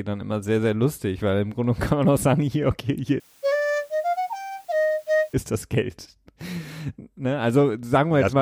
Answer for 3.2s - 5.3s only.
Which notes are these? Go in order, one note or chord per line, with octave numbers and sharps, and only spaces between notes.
C#5
D5
D#5
F5
F#5
A#5
G5
F5
D#5
D#5